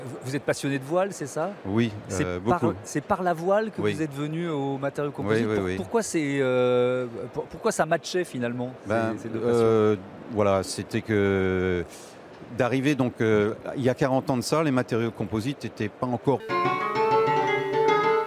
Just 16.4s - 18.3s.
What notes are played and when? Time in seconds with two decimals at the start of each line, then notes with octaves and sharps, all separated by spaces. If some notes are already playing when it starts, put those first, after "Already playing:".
Already playing: A3
16.49 F#3 F4
16.64 D3 F#4
16.80 G#3
16.95 A3 A4
17.11 F#3 A4
17.26 D3 A4
17.36 G4
17.42 D3 G#4
17.58 D3
17.73 D3 A4
17.88 E3 G#4
18.03 G#3 A4